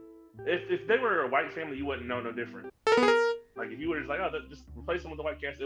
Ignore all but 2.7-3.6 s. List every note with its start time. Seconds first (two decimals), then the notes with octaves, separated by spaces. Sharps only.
2.87 A4
2.92 A#4
2.97 B3
3.03 G#4
3.08 A#4